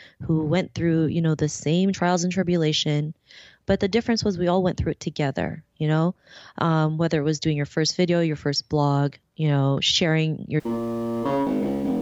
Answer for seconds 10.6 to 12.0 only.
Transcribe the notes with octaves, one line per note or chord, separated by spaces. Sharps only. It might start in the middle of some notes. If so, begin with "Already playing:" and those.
A#2
C#3
G#1
C#2
F1